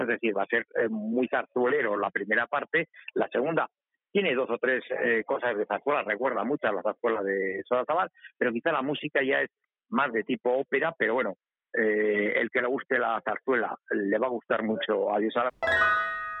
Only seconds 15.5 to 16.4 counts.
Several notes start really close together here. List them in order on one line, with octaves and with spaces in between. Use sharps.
E5 G#6 A#6 F#6 D#6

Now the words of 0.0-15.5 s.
Es decir, va a ser eh, muy zarzuelero la primera parte, la segunda tiene dos o tres eh, cosas de zarzuela, recuerda mucho a la zarzuela de Sorozabal, pero quizá la música ya es más de tipo ópera, pero bueno, eh, el que le guste la zarzuela le va a gustar mucho Adiós a la